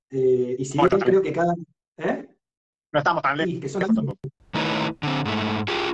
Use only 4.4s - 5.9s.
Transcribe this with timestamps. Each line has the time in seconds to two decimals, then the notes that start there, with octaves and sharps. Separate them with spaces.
4.54 D#3 A3 D#4 E4 B4 C#5
5.03 D3 C4
5.25 G#2 A3
5.68 F4 G4 G#4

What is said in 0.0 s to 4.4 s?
Eh, y si bien creo que cada. ¿Eh? No estamos tan Sí, lejos que son tampoco.